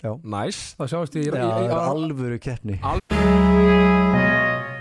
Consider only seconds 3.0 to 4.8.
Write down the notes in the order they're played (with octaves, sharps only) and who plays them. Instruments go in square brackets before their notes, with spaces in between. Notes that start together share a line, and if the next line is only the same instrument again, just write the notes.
[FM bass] D2 [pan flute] F#3 [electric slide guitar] G#3 [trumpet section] E4 G#4
[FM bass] B2 [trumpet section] F4 C#5 D#5